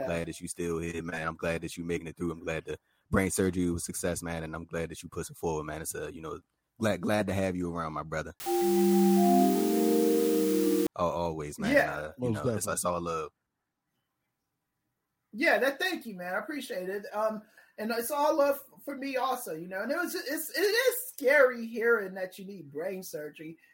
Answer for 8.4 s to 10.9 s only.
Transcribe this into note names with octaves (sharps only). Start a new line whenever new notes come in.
F4 G5
G3
G3
G3 G5
G3
F5
C4
D#4 G4
A3 A4
D#4 A#4
A3 A#4
A3
D#4
G3
F4
D4